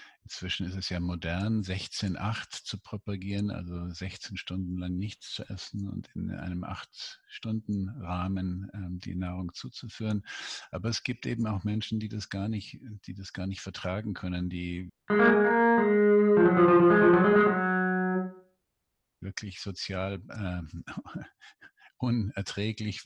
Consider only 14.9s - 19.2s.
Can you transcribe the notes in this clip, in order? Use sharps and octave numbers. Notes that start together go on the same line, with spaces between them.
G#3
A#3
G#3
A#3
G#3
F3
F#3
F3
F3
F3
G#3
F3
F#3
G#3
G#3
F#3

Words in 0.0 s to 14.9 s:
inzwischen ist es ja modern, 16-8 zu propagieren, also 16 Stunden lang nichts zu essen und in einem 8-Stunden-Rahmen ähm, die Nahrung zuzuführen. Aber es gibt eben auch Menschen, die das gar nicht, die das gar nicht vertragen können, die